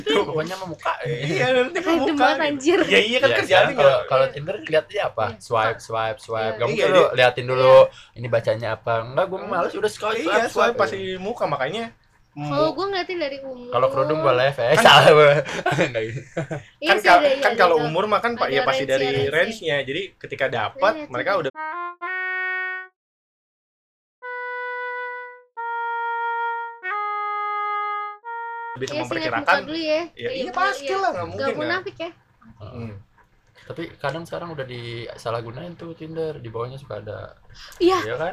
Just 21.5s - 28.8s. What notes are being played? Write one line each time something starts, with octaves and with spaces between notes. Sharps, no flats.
D#4
F4
F4
F#4
B4
A#4
F#4
G#4
A#4